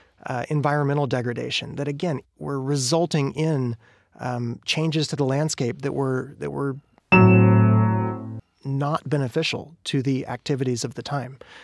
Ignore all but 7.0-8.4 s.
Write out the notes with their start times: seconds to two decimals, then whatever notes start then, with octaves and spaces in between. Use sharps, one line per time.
7.12 A2 F#3 C4 E7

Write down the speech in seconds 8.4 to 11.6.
not beneficial to the activities of the time.